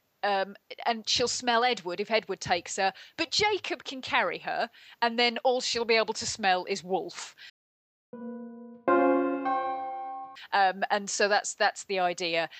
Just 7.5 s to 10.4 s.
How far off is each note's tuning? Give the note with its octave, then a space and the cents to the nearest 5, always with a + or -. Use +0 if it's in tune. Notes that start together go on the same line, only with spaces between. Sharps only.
A#3 +0 B4 +0
C#4 +0 F4 +10 C5 +0
G5 +0 C#6 -40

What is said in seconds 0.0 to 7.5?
um, and she'll smell Edward if Edward takes her, but Jacob can carry her, and then all she'll be able to smell is Wolf,